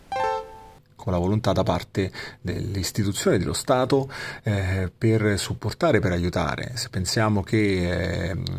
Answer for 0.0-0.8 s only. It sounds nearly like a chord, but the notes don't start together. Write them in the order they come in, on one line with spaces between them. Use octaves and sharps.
G5 C5 A5 A4